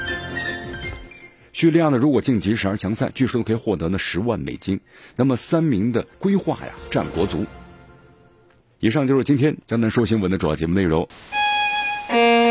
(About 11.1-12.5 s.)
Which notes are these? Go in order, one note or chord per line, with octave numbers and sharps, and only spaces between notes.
G#5
A#3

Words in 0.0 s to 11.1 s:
叙利亚呢，如果晋级十二强赛，据说可以获得呢十万美金。那么三名的规划呀，战国足。以上就是今天江南说新闻的主要节目内容。